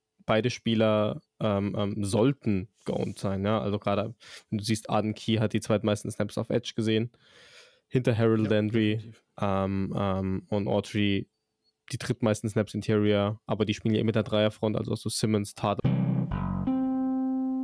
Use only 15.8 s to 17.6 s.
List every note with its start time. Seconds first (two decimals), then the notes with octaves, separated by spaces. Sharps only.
15.84 C3 E3 F#3 G3
16.30 F#1
16.67 C4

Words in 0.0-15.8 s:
beide Spieler ähm, ähm, sollten geowned sein. Ja? Also gerade, wenn du siehst, Arden Key hat die zweitmeisten Snaps auf Edge gesehen. Hinter Harold ja, Landry ähm, ähm, und Autry die drittmeisten Snaps Interior, aber die spielen ja mit der Dreierfront, also so Simmons, Tart